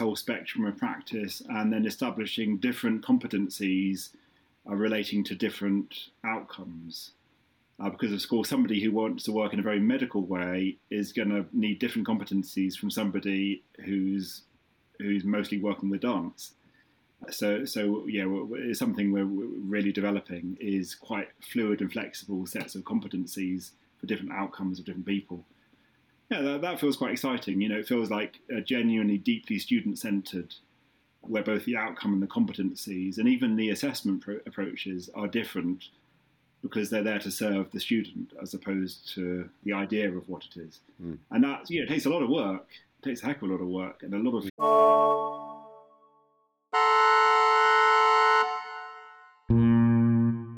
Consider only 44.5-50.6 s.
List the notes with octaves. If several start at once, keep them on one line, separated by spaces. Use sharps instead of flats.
D3 A3 C#6
A4 F#5 A#5 C6 F#6
A#2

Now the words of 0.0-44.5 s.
whole spectrum of practice and then establishing different competencies uh, relating to different outcomes. Uh, because of course, somebody who wants to work in a very medical way is going to need different competencies from somebody who's who's mostly working with dance. So, so yeah, it's something we're really developing is quite fluid and flexible sets of competencies for different outcomes of different people. Yeah, that, that feels quite exciting. You know, it feels like a genuinely deeply student centered, where both the outcome and the competencies and even the assessment pro- approaches are different because they're there to serve the student as opposed to the idea of what it is. Mm. And that, you know, takes a lot of work, it takes a heck of a lot of work and a lot of mm.